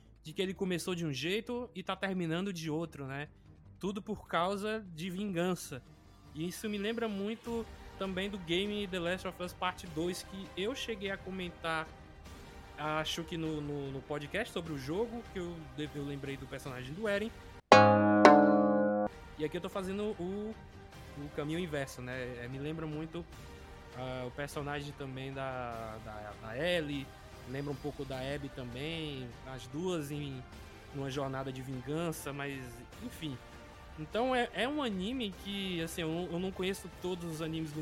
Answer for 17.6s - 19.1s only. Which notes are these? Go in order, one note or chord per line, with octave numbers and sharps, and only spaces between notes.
G#2 C#4
D3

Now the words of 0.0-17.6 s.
de que ele começou de um jeito e tá terminando de outro, né? Tudo por causa de vingança. E isso me lembra muito também do game The Last of Us Part 2, que eu cheguei a comentar, acho que no, no, no podcast sobre o jogo, que eu, eu lembrei do personagem do Eren.